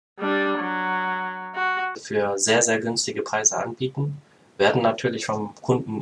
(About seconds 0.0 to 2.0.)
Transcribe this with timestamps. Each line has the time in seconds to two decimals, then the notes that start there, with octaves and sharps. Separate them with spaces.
0.19 G3 D4
0.59 F#3
1.55 F#4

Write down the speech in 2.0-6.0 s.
für sehr, sehr günstige Preise anbieten, werden natürlich vom Kunden